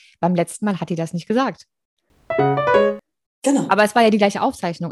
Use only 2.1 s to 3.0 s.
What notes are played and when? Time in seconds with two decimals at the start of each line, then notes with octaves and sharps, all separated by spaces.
2.30 E5
2.38 C#3 F#5
2.57 D5
2.67 B4
2.74 G#3 C#5